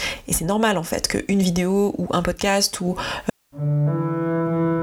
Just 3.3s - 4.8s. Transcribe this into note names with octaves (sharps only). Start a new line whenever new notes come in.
D3
E3
E3